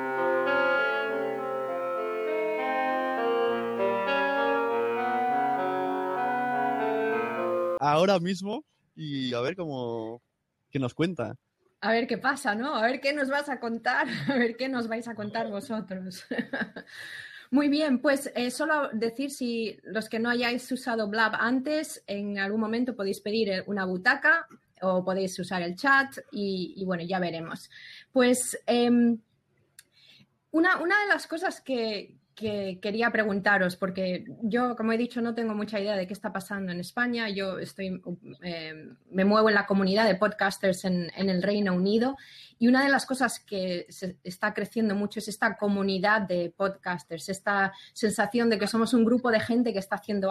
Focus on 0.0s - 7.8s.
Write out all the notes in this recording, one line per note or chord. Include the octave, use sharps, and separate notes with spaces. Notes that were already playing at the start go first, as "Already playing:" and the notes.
Already playing: C3
F3
C#4
A3
C3
C4
F3
A3
D#4
C4
F3
A#3
A#2
G3
C#4
A#3
A#2
B3
C#3
F#3
C#3
B3
C#3
A3
A#2
F3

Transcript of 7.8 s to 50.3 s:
ahora mismo y a ver cómo qué nos cuenta. A ver qué pasa, ¿no? A ver qué nos vas a contar, a ver qué nos vais a contar vosotros. Muy bien, pues eh, solo decir si los que no hayáis usado Blab antes, en algún momento podéis pedir eh, una butaca o podéis usar el chat y, y bueno, ya veremos. Pues em, una, una de las cosas que, que quería preguntaros, porque yo, como he dicho, no tengo mucha idea de qué está pasando en España. Yo estoy, eh, me muevo en la comunidad de podcasters en, en, el Reino Unido y una de las cosas que se está creciendo mucho es esta comunidad de podcasters, esta sensación de que somos un grupo de gente que está haciendo